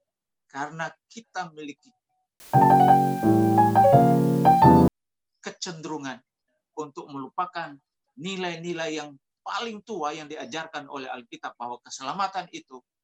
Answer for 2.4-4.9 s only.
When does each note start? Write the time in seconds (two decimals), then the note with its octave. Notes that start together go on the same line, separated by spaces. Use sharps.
2.53 C#3 F#3 A#3 G5
2.61 A5
2.70 G5
2.80 F#5
2.88 G5
3.23 A2 E3 G3
3.58 G#5
3.75 G5
3.84 C#5
3.92 C#3 F3 A#3 F5
4.45 G5
4.62 F2 C#3 E3 G3 B3 A5